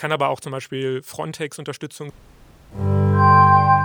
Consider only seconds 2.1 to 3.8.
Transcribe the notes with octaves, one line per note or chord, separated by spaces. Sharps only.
G2 D3
G5 C6 G6